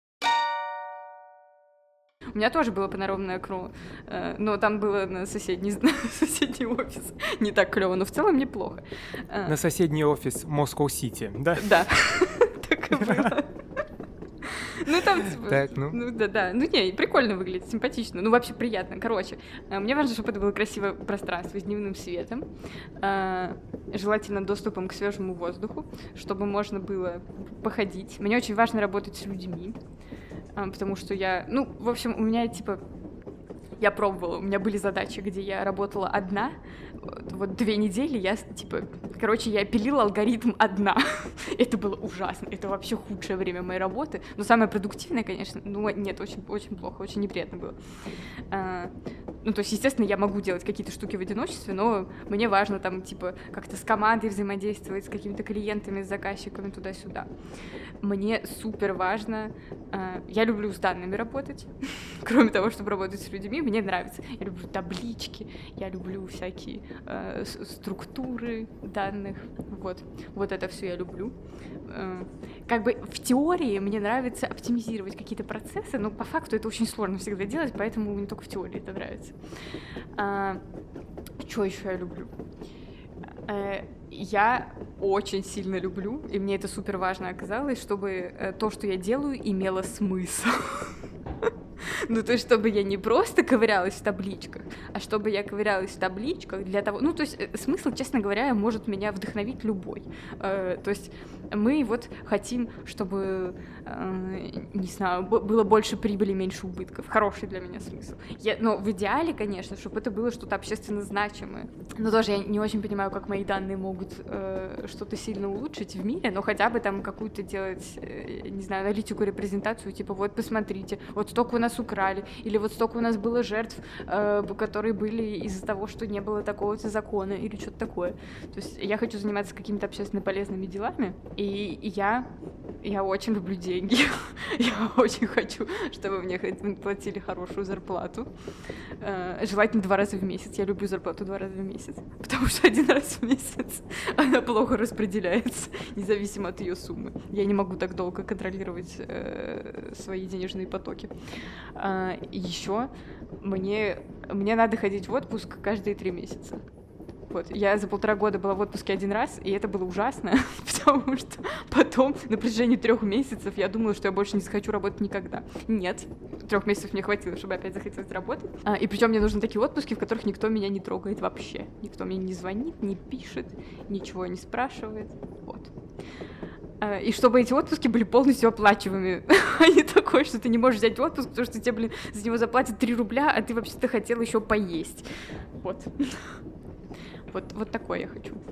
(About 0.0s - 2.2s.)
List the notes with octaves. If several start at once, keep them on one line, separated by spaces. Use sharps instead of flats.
D5 F#5 A#5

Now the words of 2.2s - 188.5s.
У меня тоже было панорамное окно, э, но там было на соседний, на соседний офис. Не так клево, но в целом неплохо. Э, на соседний офис Москва-Сити, да? Да, так и было. Ну, там, типа... Так, ну. Ну, да, да. Ну, не, прикольно выглядит, симпатично. Ну, вообще приятно. Короче, э, мне важно, чтобы это было красивое пространство с дневным светом, э, желательно доступом к свежему воздуху, чтобы можно было походить. Мне очень важно работать с людьми, э, потому что я... Ну, в общем, у меня, типа, я пробовала, у меня были задачи, где я работала одна, вот две недели я, типа, короче, я пилила алгоритм одна. это было ужасно, это вообще худшее время моей работы, но самое продуктивное, конечно, ну, нет, очень, очень плохо, очень неприятно было. А, ну, то есть, естественно, я могу делать какие-то штуки в одиночестве, но мне важно там, типа, как-то с командой взаимодействовать, с какими-то клиентами, с заказчиками, туда-сюда. Мне супер важно, а, я люблю с данными работать, кроме того, чтобы работать с людьми, мне нравится. Я люблю таблички, я люблю всякие э, структуры данных, вот, вот это все я люблю. Э, как бы в теории мне нравится оптимизировать какие-то процессы, но по факту это очень сложно всегда делать, поэтому мне только в теории это нравится. А, что еще я люблю? Э, я очень сильно люблю, и мне это супер важно оказалось, чтобы э, то, что я делаю, имело смысл. Ну, то есть, чтобы я не просто ковырялась в табличках, а чтобы я ковырялась в табличках для того... Ну, то есть, э, смысл, честно говоря, может меня вдохновить любой. То есть, мы вот хотим, чтобы, э, не знаю, было больше прибыли, меньше убытков. Хороший для меня смысл. Я, но в идеале, конечно, чтобы это было что-то общественно значимое. Но тоже я не очень понимаю, как мои данные могут что-то сильно улучшить в мире, но хотя бы там какую-то делать, не знаю, аналитику, репрезентацию, типа, вот, посмотрите, вот столько у нас украли, или вот столько у нас было жертв, э, которые были из-за того, что не было такого-то закона, или что-то такое. То есть я хочу заниматься какими-то общественно полезными делами, и, я, я очень люблю деньги. я очень хочу, чтобы мне платили хорошую зарплату. Э, желательно два раза в месяц. Я люблю зарплату два раза в месяц, потому что один раз в месяц она плохо распределяется, независимо от ее суммы. Я не могу так долго контролировать э, свои денежные потоки. А, еще мне, мне надо ходить в отпуск каждые три месяца. Вот. Я за полтора года была в отпуске один раз, и это было ужасно, потому что потом на протяжении трех месяцев я думала, что я больше не захочу работать никогда. Нет, трех месяцев мне хватило, чтобы опять захотелось работать. А, и причем мне нужны такие отпуски, в которых никто меня не трогает вообще. Никто мне не звонит, не пишет, ничего не спрашивает. Вот. Э, и чтобы эти отпуски были полностью оплачиваемыми, а не такое, что ты не можешь взять отпуск, потому что тебе, блин, за него заплатят 3 рубля, а ты вообще-то хотел еще поесть. Вот. Вот, вот такое я хочу.